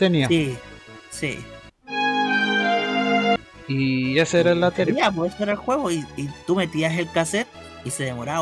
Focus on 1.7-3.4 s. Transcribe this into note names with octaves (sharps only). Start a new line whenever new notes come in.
D#3 G#3 C4 G#5
G5
F5